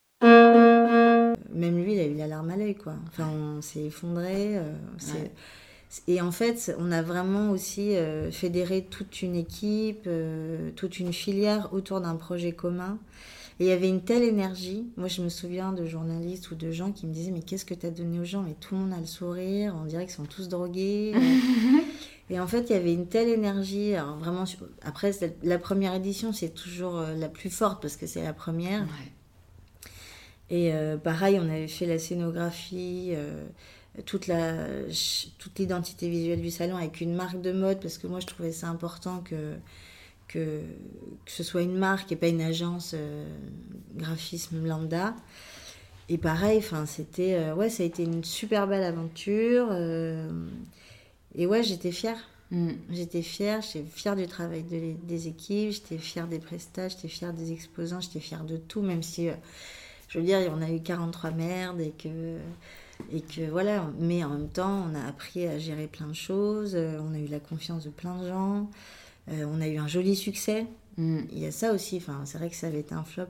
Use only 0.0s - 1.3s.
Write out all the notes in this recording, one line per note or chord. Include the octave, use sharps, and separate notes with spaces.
A#3
A#3
A#3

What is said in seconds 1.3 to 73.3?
même lui, il a eu la larme à l'œil, quoi. Enfin, on s'est effondré. Euh, et en fait, on a vraiment aussi euh, fédéré toute une équipe, toute une filière autour d'un projet commun. Et il y avait une telle énergie. Moi, je me souviens de journalistes ou de gens qui me disaient Mais qu'est-ce que tu as donné aux gens? Mais tout le monde a le sourire, on dirait qu'ils sont tous drogués. et en fait, il y avait une telle énergie. Alors, vraiment, après, la première édition, c'est toujours la plus forte parce que c'est la première. Et euh, pareil, on avait fait la scénographie. Euh, toute la toute l'identité visuelle du salon avec une marque de mode parce que moi je trouvais ça important que que, ce soit une marque et pas une agence euh, graphisme lambda. Et pareil, enfin, c'était, ouais, ça a été une super belle aventure. Et ouais, j'étais fière. Mm. J'étais fière, j'étais fière du travail des équipes, j'étais fière des prestats, j'étais fière des exposants, j'étais fière de tout, même si, je veux dire, on a eu 43 merdes et que, et que voilà, mais en même temps, on a appris à gérer plein de choses, on a eu la confiance de plein de gens. Euh, on a eu un joli succès. Mm. Il y a ça aussi. Enfin, c'est vrai que ça avait été un flop.